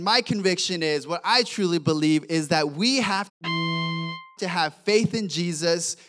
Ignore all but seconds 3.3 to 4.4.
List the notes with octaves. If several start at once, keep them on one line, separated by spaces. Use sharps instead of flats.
E3 C6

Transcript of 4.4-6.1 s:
to have faith in Jesus